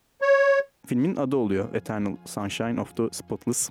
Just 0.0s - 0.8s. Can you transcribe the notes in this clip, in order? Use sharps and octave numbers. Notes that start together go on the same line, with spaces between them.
C#5